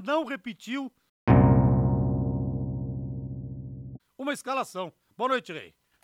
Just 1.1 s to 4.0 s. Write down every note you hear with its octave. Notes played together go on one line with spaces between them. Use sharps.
C2 F#2 A#2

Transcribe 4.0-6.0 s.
uma escalação. Boa noite, Rei.